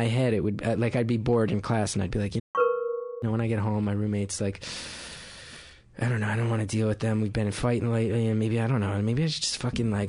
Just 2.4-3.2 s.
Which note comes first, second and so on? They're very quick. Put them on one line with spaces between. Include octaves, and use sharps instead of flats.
C#6 B4 A#4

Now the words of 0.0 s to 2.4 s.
head, it would, uh, like I'd be bored in class and I'd be like, you